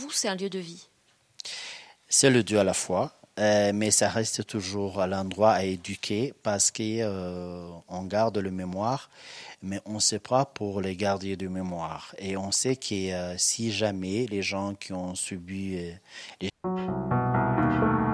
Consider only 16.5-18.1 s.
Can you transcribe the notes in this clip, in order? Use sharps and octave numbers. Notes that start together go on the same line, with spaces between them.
F#3
C2
B2
C2
D#2
A3